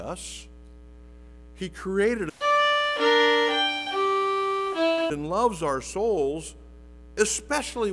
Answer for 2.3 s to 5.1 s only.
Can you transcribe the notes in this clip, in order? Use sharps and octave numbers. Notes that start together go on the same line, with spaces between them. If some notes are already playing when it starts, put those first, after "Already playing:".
D5
D4 A#4
G5
G4
E4